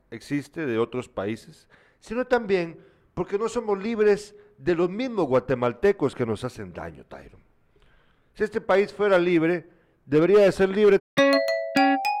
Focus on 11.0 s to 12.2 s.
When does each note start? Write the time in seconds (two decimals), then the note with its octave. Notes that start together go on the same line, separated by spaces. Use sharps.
11.18 C#4 C#5
11.33 E5
11.48 E5
11.76 C#4 G5
12.05 G#5